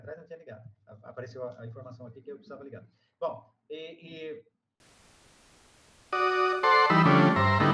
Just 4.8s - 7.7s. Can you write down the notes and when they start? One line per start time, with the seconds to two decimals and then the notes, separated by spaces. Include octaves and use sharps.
6.13 F#4 D5 D#6
6.63 A4 C5 D5 F#5 C6
6.90 E3 G3 D#4 B5 E6
7.06 D3 F3 G3 A3 C#4 D4
7.36 G2 C5 E5 A#5
7.60 D3 G3 A3 B3 D#4 E4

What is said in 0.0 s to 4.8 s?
atrás não tinha ligado. Apareceu a, a, informação aqui que eu precisava ligar. Bom, e, e